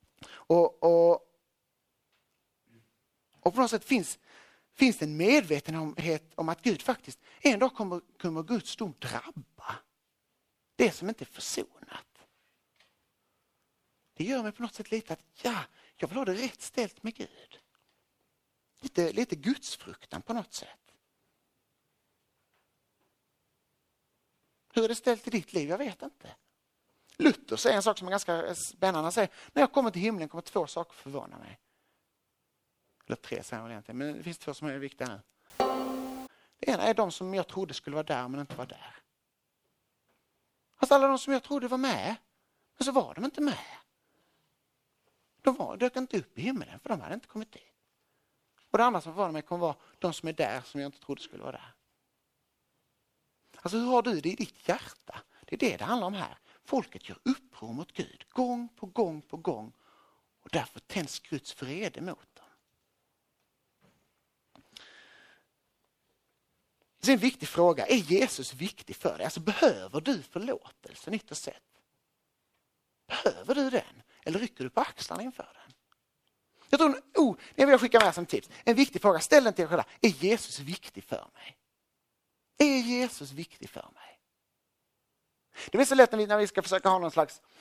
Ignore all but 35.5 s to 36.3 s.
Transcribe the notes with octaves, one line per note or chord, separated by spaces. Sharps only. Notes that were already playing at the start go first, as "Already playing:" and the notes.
C4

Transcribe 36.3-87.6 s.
Det ena är de som jag trodde skulle vara där men inte var där. Alltså alla de som jag trodde var med, men så var de inte med. De var, dök inte upp i himlen för de hade inte kommit dit. Och det andra som förvånar mig kommer vara de som är där som jag inte trodde skulle vara där. Alltså hur har du det i ditt hjärta? Det är det det handlar om här. Folket gör uppror mot Gud gång på gång på gång och därför tänds Guds vrede mot dem. Så en viktig fråga, är Jesus viktig för dig? Alltså behöver du förlåtelsen ytterst sett? Behöver du den? Eller rycker du på axlarna inför den? Jag tror, oh, det vill jag skicka med som tips. En viktig fråga, ställ den till dig själv. Är Jesus viktig för mig? Är Jesus viktig för mig? Det blir så lätt när vi, när vi ska försöka ha någon slags,